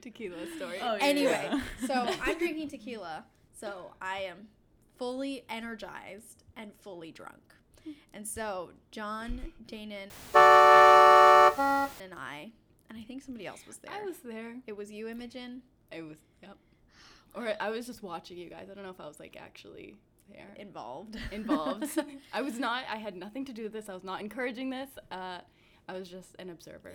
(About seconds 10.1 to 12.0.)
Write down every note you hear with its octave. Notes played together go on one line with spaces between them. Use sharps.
F#4 A4 D5
C#4